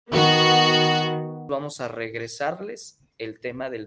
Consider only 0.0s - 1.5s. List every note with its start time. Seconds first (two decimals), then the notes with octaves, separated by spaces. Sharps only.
0.12 D#3 B3 F#4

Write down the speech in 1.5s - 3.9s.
vamos a regresarles el tema del